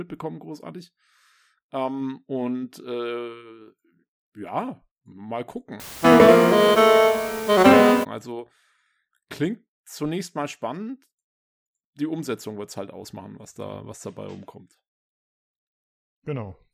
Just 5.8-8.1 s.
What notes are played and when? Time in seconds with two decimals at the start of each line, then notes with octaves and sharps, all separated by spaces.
6.04 E3 B3
6.12 A#3
6.20 E3 A3
6.28 F3 A#3
6.52 G#3
6.76 A3
7.48 G#3
7.57 F#3
7.64 G3 C4
7.72 G#3 B3